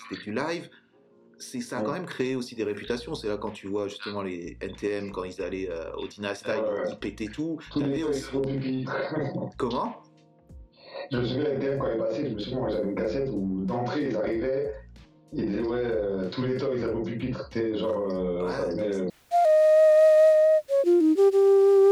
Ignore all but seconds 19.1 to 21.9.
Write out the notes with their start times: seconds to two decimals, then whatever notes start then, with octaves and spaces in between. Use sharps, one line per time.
19.32 F5
19.45 D#5
20.70 C#5
20.85 F4
21.01 D#4
21.17 G4
21.32 G4